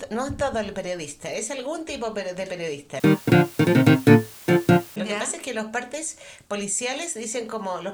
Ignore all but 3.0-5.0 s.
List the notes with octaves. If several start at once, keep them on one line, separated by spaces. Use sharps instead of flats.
D#3 G3
D#3
D3 F3
D#3
F3
C3 D#3
C3 D#3
A#2 D3
D3 F3
D3 F3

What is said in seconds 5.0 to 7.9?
Lo Ya. que pasa es que los partes policiales dicen como, los